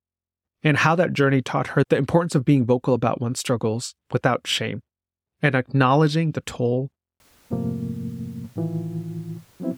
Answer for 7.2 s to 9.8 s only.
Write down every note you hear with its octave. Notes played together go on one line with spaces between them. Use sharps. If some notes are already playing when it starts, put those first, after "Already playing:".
F2 G#2 C3 F3 A3 A#3
A2 D#3 E3 F4
F3 F#3 B3 C4 E4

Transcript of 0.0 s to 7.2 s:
and how that journey taught her the importance of being vocal about one's struggles without shame and acknowledging the toll